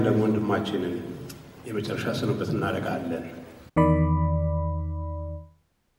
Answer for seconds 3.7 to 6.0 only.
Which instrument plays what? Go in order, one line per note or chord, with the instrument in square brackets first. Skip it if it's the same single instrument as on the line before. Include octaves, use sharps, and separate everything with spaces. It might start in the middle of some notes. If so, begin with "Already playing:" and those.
[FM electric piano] E2 D#3 D5 B5